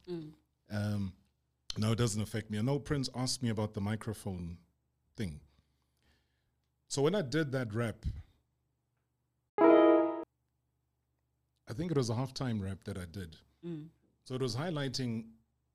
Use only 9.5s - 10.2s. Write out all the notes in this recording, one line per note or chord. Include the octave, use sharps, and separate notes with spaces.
E4 F4 G#4 A#4 D#5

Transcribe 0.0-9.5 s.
Mm. Um, no, it doesn't affect me. I know Prince asked me about the microphone thing. So when I did that rap,